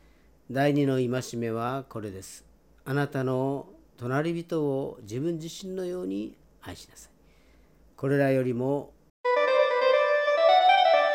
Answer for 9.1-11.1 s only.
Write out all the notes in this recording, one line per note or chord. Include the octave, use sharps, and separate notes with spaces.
B4
D5
C5
D5
B4
C5
D5
D5
E5
F#5
F#5
G5
F#5
E5
D5